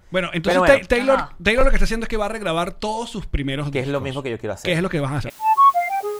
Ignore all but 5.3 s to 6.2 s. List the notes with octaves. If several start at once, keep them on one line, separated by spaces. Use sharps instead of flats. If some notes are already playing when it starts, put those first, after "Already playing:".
A5
C#6
F5
G5
G#4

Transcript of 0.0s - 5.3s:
Bueno, entonces bueno, Taylor, Ajá. Taylor lo que está haciendo es que va a regrabar todos sus primeros que es lo mismo que yo quiero hacer. ¿Qué es lo que vas a hacer?